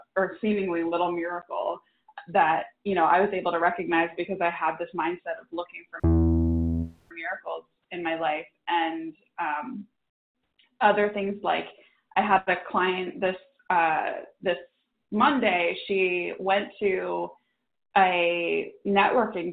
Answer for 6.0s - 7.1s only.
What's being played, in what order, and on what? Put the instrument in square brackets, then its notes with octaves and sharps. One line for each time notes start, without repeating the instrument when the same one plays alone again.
[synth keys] E2